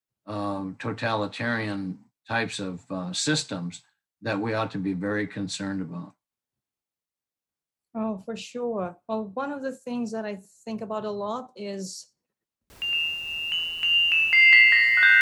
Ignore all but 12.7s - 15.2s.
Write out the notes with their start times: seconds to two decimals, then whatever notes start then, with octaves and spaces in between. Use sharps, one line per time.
12.82 F7
12.93 E7
13.52 F#7
13.83 F7
14.12 E7
14.33 C7
14.53 B6
14.72 A#6
14.97 F#6
15.03 G6